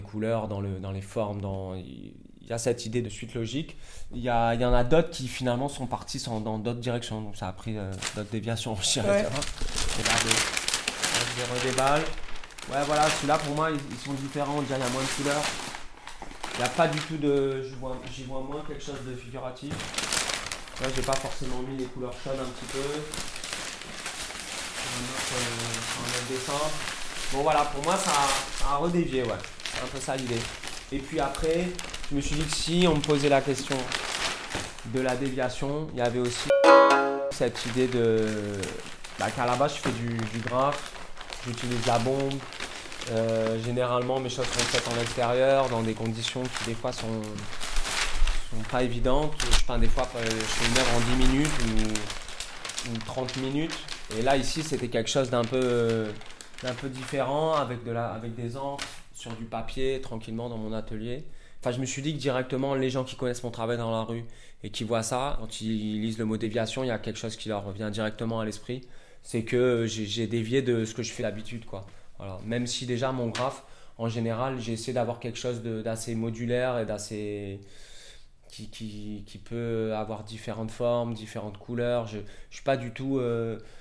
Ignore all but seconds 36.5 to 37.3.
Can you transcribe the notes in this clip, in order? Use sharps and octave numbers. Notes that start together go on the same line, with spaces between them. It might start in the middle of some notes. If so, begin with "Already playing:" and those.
Already playing: C#5
E3 G#3 C#4
C#3